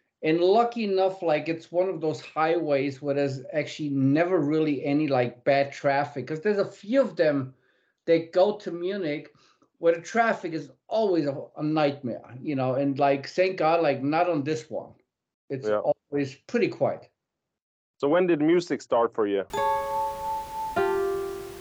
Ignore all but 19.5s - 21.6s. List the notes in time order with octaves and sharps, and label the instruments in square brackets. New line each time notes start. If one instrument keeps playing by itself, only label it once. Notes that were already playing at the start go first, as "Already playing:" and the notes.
[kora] G#4 C#5 [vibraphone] A5
[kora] F4 G4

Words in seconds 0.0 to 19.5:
and lucky enough like it's one of those highways where there's actually never really any like bad traffic because there's a few of them that go to munich where the traffic is always a, a, nightmare you know and like thank god like not on this one. It's yeah. always pretty quiet. So when did music start for you?